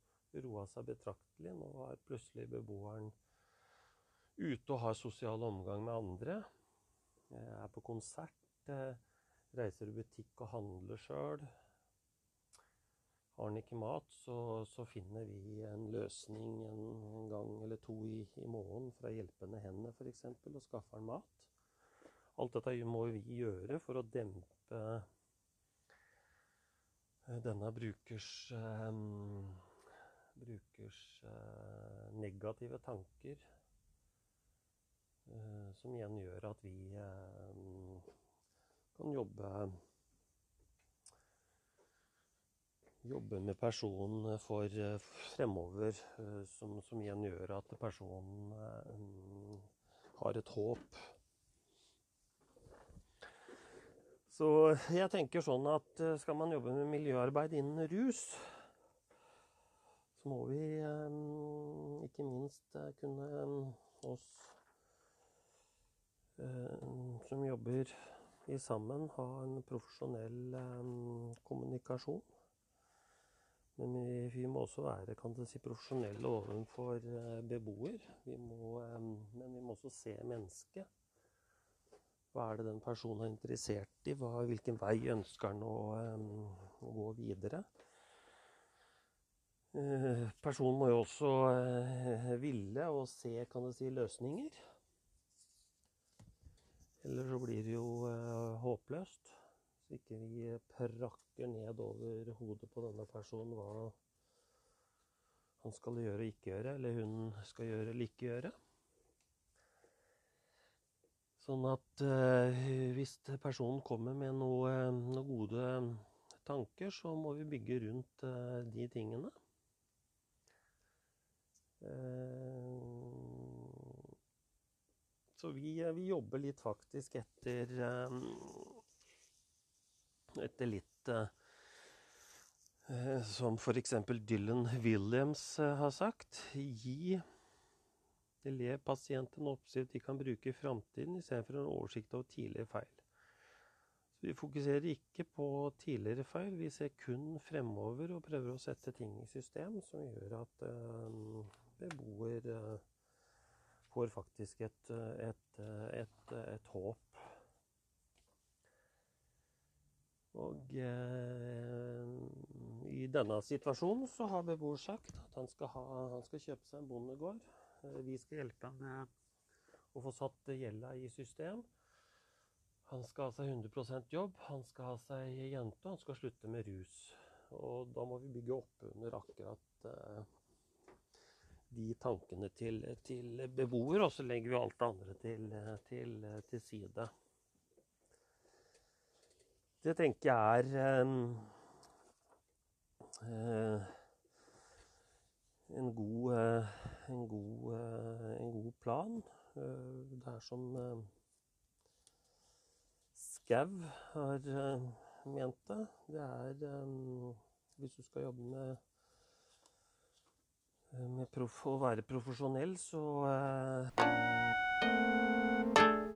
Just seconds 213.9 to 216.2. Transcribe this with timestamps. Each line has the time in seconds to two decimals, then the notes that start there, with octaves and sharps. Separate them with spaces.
213.98 A#2 F3 C#4 D4 F#5 A#5
214.82 A3 A#3 C4 D#5
215.76 A3 D4 G#4 A4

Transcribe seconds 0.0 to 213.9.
roa seg betraktelig. Nå er plutselig beboeren ute og har sosial omgang med andre. Er på konsert, reiser i butikk og handler sjøl. Har han ikke mat, så, så, finner vi en løsning en gang eller to i, i måneden fra hjelpende hender f.eks. og skaffer han mat. Alt dette må vi gjøre for å dempe denne brukers, um, brukers uh, negative tanker. Uh, som igjen gjør at vi uh, kan jobbe jobbe med personen for eh, fremover, eh, som, som, igjen gjør at personen eh, har et håp. Så jeg tenker sånn at skal man jobbe med miljøarbeid innen rus, så må vi ikke minst kunne oss som jobber i sammen, ha en profesjonell kommunikasjon Men vi, må også være kan du si, profesjonelle overfor eh, beboer. Vi må, eh, men vi må også se mennesket. Hva er det den personen er interessert i? Hva, hvilken vei ønsker han å, eh, å gå videre? Eh, personen må jo også eh, ville og se kan du si, løsninger. Eller så blir det jo eh, håpløst. Så ikke vi prakker ned over hodet på denne personen hva han skal gjøre og ikke gjøre, eller hun skal gjøre eller ikke gjøre. Sånn at eh, hvis personen kommer med noen noe gode tanker, så må vi bygge rundt eh, de tingene. Eh, så vi, vi, jobber litt faktisk etter eh, etter litt Som f.eks. Dylan Williams har sagt. Gi elevpasienten oppskrift de kan bruke i framtiden, istedenfor en oversikt over tidligere feil. Så Vi fokuserer ikke på tidligere feil, vi ser kun fremover og prøver å sette ting i system som gjør at beboer får faktisk et, et, et, et håp Og eh, i denne situasjonen så har beboer sagt at han skal, ha, han skal kjøpe seg en bondegård. Eh, vi skal hjelpe ham med å få satt gjelda i system. Han skal ha seg 100 jobb, han skal ha seg jente, og han skal slutte med rus. Og da må vi bygge opp under akkurat eh, de tankene til, til beboer, og så legger vi alt det andre til, til, til side. Det tenker jeg er uh, en, god, uh, en, god, uh, en god plan. det er som Skau har ment det. Det er Hvis du skal jobbe med, med prof, å være profesjonell, så